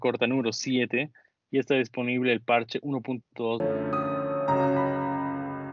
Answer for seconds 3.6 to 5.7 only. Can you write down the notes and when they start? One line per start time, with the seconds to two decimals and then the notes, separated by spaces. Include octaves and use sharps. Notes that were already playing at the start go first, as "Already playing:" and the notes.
Already playing: F#2 D3 F3 A3 C#4
3.93 D#6
4.48 C#2 C#3 F#3 A#5
4.76 B5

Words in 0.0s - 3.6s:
corta número 7 y está disponible el parche 1.2